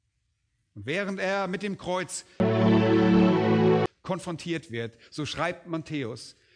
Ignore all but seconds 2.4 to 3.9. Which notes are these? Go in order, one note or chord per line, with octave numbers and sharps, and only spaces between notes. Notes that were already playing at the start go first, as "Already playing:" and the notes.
Already playing: A2 F#3 A3
E4 A4
E4 A4
A2 E3 A3 F#4